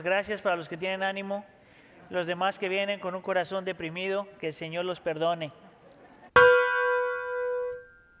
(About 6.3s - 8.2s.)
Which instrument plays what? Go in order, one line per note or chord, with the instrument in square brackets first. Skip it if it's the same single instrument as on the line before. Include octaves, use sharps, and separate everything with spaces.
[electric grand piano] B4 C#6 F6 G6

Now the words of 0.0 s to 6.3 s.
Gracias para los que tienen ánimo los demás que vienen con un corazón deprimido, que el Señor los perdone.